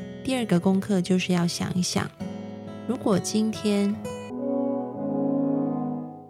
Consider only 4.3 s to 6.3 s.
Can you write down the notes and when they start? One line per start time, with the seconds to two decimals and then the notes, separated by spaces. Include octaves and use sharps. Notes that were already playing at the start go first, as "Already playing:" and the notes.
Already playing: B2 G#3 B3
4.39 C#4
4.94 G#2 D#3 G#3 B3 C#4